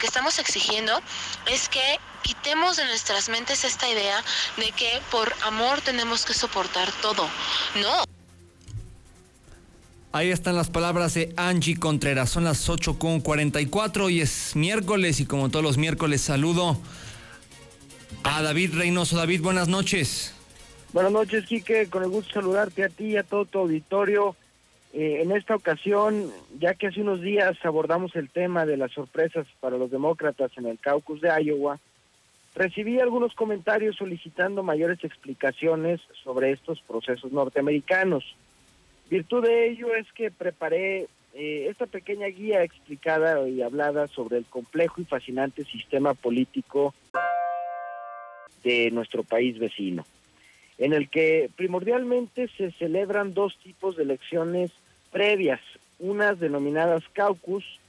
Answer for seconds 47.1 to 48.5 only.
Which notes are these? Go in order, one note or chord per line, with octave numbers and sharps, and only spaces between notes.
C5 D5 F5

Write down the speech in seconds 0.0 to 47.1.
que estamos exigiendo es que quitemos de nuestras mentes esta idea de que por amor tenemos que soportar todo. No. Ahí están las palabras de Angie Contreras. Son las 8.44 y es miércoles y como todos los miércoles saludo a David Reynoso. David, buenas noches. Buenas noches, Quique. Con el gusto de saludarte a ti y a todo tu auditorio. Eh, en esta ocasión, ya que hace unos días abordamos el tema de las sorpresas para los demócratas en el caucus de Iowa, Recibí algunos comentarios solicitando mayores explicaciones sobre estos procesos norteamericanos. Virtud de ello es que preparé eh, esta pequeña guía explicada y hablada sobre el complejo y fascinante sistema político